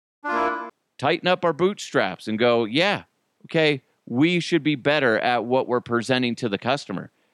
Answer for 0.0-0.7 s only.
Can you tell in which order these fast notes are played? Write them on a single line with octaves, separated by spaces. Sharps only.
D4 F4 A#3 E4